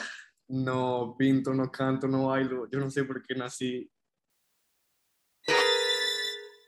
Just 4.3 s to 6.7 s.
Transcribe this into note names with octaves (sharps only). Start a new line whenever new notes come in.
G#4 A#4 B4 A6 B6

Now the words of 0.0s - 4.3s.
no pinto, no canto, no bailo. Yo no sé por qué nací